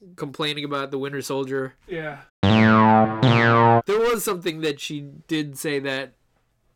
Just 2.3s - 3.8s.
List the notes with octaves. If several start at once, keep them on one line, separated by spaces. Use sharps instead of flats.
G2
A2
C3
A#2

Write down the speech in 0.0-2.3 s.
complaining about the Winter Soldier, Yeah.